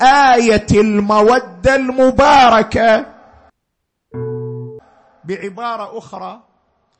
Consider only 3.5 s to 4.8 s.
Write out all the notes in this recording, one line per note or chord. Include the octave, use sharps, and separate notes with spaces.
B2 A4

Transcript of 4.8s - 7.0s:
بعبارة أخرى.